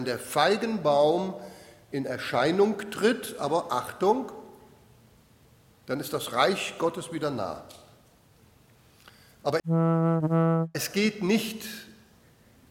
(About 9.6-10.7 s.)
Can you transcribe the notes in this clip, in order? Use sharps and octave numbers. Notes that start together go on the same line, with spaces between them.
E3
D#3
E3